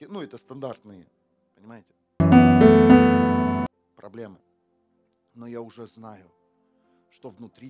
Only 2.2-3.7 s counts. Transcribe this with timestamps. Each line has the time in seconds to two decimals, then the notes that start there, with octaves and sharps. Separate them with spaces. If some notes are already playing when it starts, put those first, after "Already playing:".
Already playing: F#2 E3
2.32 B3
2.61 A3
2.90 B3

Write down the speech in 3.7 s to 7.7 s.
проблемы. Но я уже знаю, что внутри